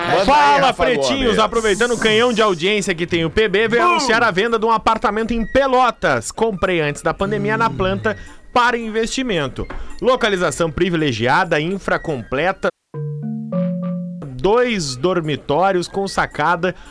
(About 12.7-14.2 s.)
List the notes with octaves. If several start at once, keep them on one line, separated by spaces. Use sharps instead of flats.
D3
A3
F3
F3